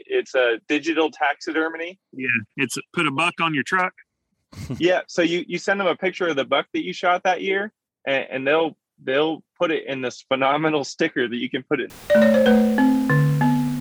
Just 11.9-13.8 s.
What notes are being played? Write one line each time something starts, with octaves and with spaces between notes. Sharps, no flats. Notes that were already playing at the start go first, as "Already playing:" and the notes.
A3 D5
C#5
C5
A3 B4
C4
D3
B3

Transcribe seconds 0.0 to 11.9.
It's a digital taxidermy. yeah it's put a buck on your truck yeah. So you you send them a picture of the buck that you shot that year, and, and they'll they'll put it in this phenomenal sticker that you can put it